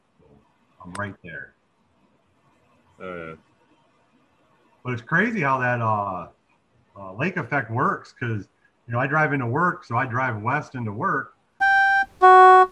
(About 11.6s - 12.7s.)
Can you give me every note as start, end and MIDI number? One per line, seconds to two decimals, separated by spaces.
11.61 12.02 79
12.22 12.62 66